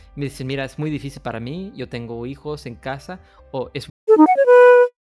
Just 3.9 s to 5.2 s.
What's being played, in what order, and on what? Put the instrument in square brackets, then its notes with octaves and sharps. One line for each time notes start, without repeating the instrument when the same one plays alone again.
[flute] A4
D#4
F#5
C#5
B4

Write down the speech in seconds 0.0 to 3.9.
Me dicen, mira, es muy difícil para mí, yo tengo hijos en casa, o es